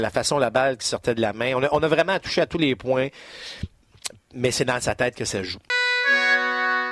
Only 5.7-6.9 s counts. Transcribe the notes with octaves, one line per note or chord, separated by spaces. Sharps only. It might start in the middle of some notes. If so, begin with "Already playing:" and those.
Already playing: B4
B3 F#4 C#5